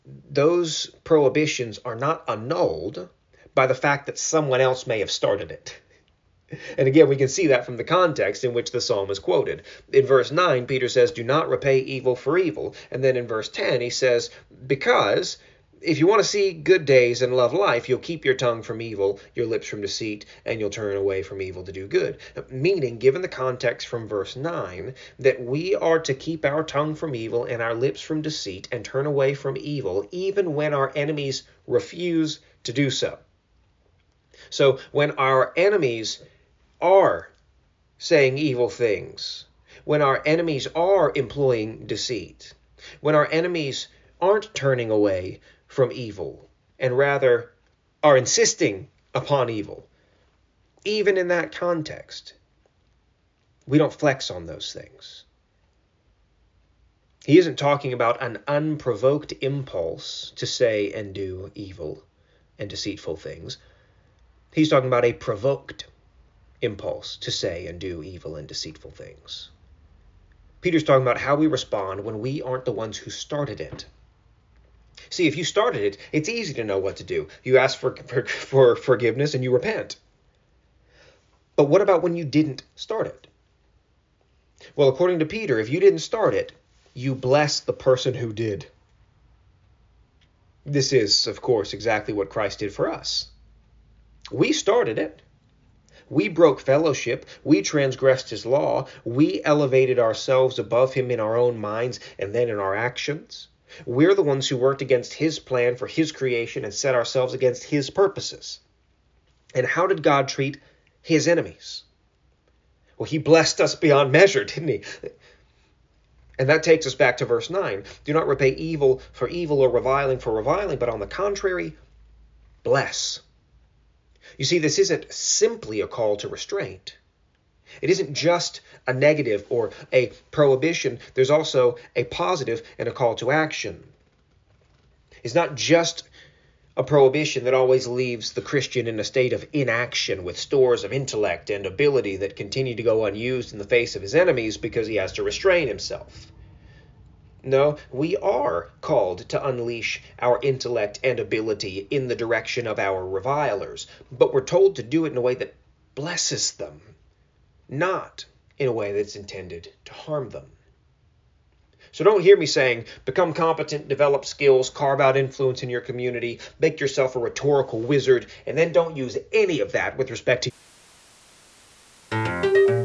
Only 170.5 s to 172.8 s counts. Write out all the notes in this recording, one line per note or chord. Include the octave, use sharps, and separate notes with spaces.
A2
F2
G4
D#5
A#2